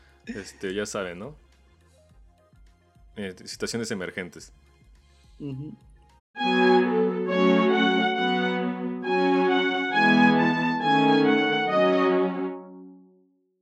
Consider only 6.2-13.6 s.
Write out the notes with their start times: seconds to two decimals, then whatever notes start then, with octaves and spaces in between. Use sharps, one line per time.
6.39 F#3 B3 G#5
6.83 A4
7.27 F#3 A3 C#4 C#5
7.72 F#5
8.15 F#3 B3 F#5
9.04 F#3 C#4 G#5
9.49 F#5
9.92 E3 G#3 B3 G#5
10.37 A5
10.81 D#3 A3 C#4 G#5
11.24 F#5
11.69 F#3 C#4 D#5